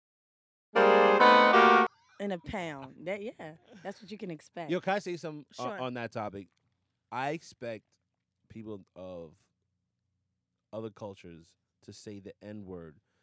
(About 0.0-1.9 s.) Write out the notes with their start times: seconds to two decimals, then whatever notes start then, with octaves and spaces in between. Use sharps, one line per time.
0.76 G3 G#3 A#3 D4 G#4 C5
1.19 A3 B3 C4 D#4 B4 F#5
1.53 A3 A#3 F#4 G4 A#4